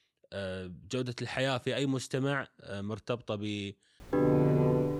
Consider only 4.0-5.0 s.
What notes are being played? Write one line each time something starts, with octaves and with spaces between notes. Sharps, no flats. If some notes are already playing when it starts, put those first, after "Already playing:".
F2 B2 D3 D4 G4 B4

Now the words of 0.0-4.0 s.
آه، جودة الحياة في أي مجتمع آه، مرتبطة ب